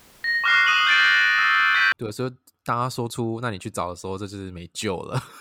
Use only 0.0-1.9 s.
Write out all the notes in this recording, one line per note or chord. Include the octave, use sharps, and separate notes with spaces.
A#6
C#6 D6 F6 F#6 A#6 C7
D#6 F#6 D#7 F7 F#7
G6 A6 D7
E6 D#7
G6 B6 D#7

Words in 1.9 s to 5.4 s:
对，所以当他说出“那你去找”的时候，这就是没救了。